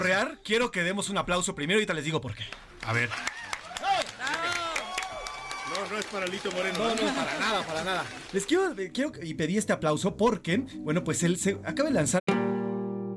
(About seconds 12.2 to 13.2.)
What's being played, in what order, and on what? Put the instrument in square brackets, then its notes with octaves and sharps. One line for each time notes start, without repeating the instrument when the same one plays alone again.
[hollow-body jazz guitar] A#2 G3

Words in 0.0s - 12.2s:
cotorrear, quiero que demos un aplauso primero y ahorita les digo por qué. A ver. No, no es para Lito Moreno. No, no, para nada, para nada. Les quiero, quiero y pedí este aplauso porque, bueno, pues él se acaba de lanzar